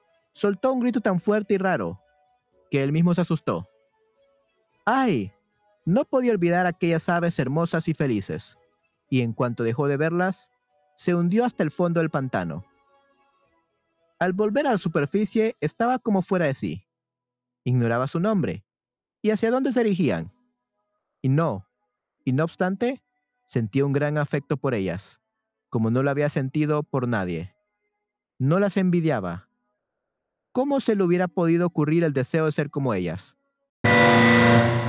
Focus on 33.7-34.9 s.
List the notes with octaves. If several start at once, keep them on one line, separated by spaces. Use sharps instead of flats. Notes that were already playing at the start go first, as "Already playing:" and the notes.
A#2 B4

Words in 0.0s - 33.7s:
soltó un grito tan fuerte y raro que él mismo se asustó. ¡Ay! No podía olvidar aquellas aves hermosas y felices, y en cuanto dejó de verlas, se hundió hasta el fondo del pantano. Al volver a la superficie estaba como fuera de sí. Ignoraba su nombre y hacia dónde se dirigían. Y no, y no obstante, sentía un gran afecto por ellas, como no lo había sentido por nadie. No las envidiaba. ¿Cómo se le hubiera podido ocurrir el deseo de ser como ellas?